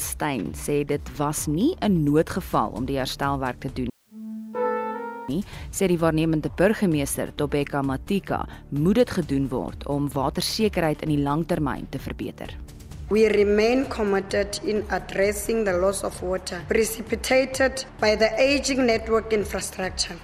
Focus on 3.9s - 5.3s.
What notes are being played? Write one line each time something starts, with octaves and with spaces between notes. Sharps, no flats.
A3
A3 C4 A4 B4
A#4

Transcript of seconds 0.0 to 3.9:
Stein, sê dit was nie 'n noodgeval om die herstelwerk te doen